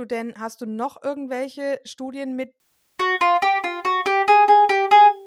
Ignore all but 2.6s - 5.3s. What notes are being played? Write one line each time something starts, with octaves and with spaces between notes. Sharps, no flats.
F#4
F4
G4
F4
F#4
G4
G#4
G#4
G4
G#4